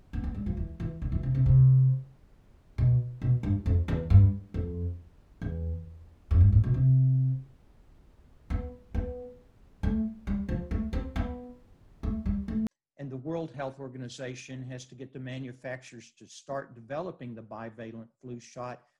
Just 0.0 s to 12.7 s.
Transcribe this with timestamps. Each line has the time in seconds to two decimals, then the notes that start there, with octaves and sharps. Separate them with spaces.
0.13 B3
0.24 B3
0.34 G3
0.46 F3
0.57 E3
0.80 E3
1.02 D3
1.12 E3
1.23 C3
1.35 C3
1.46 C3
2.78 B2
3.22 B2
3.43 G2
3.66 F2
3.88 E2
4.10 G2
4.54 F2
5.42 E2
6.31 F2
6.41 G2
6.52 A2
6.64 B2
6.74 C3
8.50 B3
8.94 B3
9.83 A3
10.27 G3
10.49 F3
10.71 A3
10.93 C4
11.16 B3
12.03 A3
12.26 G3
12.48 A3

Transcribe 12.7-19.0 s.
And the World Health Organization has to get the manufacturers to start developing the bivalent flu shot